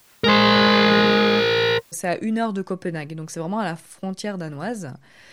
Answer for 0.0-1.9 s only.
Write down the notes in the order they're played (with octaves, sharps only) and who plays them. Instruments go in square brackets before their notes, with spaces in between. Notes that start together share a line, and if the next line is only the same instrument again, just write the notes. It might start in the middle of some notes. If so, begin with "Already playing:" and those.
[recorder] G#3 [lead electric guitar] A#4 C5